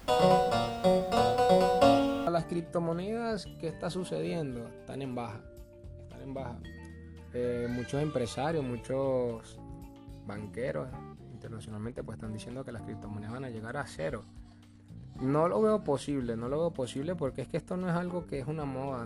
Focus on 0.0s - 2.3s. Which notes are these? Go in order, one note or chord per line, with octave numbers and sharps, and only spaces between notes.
B3 D#4
D#3 F#3
B3
A#2 A#3
F#3
A#3
A#2 B3
B3
F#3
B3
A#2 A#3 C#4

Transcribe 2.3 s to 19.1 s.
a las criptomonedas, ¿qué está sucediendo? Están en baja. Están en baja. Eh, muchos empresarios, muchos banqueros internacionalmente pues están diciendo que las criptomonedas van a llegar a cero. No lo veo posible, no lo veo posible porque es que esto no es algo que es una moda,